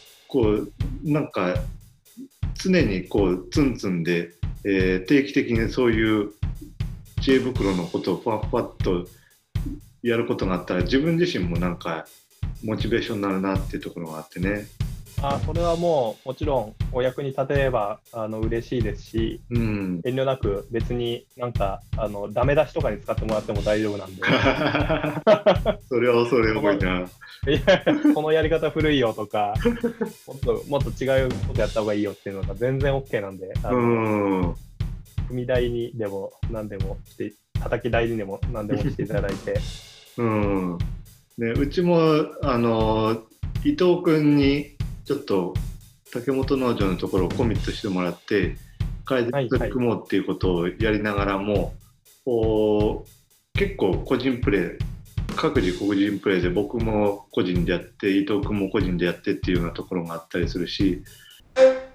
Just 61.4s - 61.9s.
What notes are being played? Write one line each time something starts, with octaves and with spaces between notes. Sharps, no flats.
C5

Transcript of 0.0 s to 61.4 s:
こうなんか常にこうツンツンで、えー定期的にそういう知恵袋のことをふわふわっとやることがあったら自分自身もなんかモチベーションになるなっていうところがあってね。あ、それはもう、もちろん、お役に立てれば、あの、嬉しいですし、うん。遠慮なく別になんか、あの、ダメ出しとかに使ってもらっても大丈夫なんで、それはそれ多いな。このやり方古いよとか、もっと、もっと違うことやった方がいいよっていうのが全然 OK なんで、あうの、ん。踏み台にでも何でもして、叩き台にでも何でもしていただいて、うん。ね、うちも、あの、伊藤君にちょっと竹本農場のところをコミットしてもらって、改善取り組もうっていうことをやりながらも、こう結構個人プレー、各自個人プレーで僕も個人でやって、伊藤君も個人でやってっていうようなところがあったりするし、